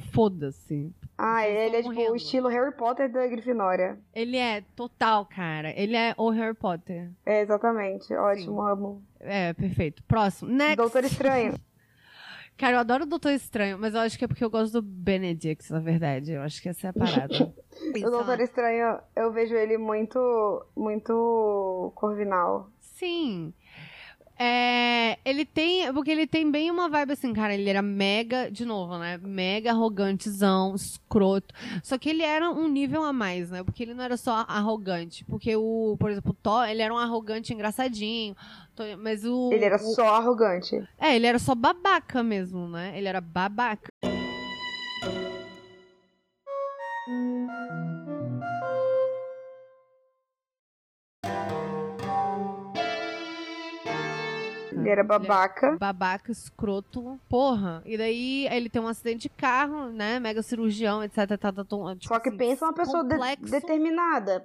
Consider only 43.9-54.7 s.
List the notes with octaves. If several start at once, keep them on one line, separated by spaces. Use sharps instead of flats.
B1 B2 F4 B5
F#3 E4 F5
C#5
A#5
B3
F5
E3
D4
B2
F5
C5
E3 G3 F4
D#3
C#3 G3
E4 A4 D5 F5
D#3 G3 A#3 A4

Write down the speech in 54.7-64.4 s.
Ele era babaca. babaca, escroto, porra. E daí ele tem um acidente de carro, né? Mega cirurgião, etc. Tá, tá, tá, tipo Só que assim, pensa uma pessoa de- determinada.